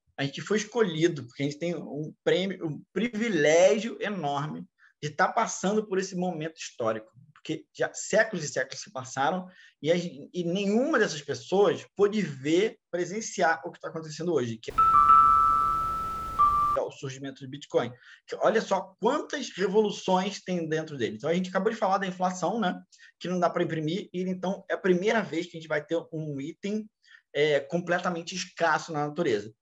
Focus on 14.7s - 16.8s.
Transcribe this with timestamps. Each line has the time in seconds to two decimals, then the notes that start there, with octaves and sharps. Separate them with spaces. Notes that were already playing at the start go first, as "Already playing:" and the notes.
14.78 E6
14.94 D6
15.09 E6
16.39 D6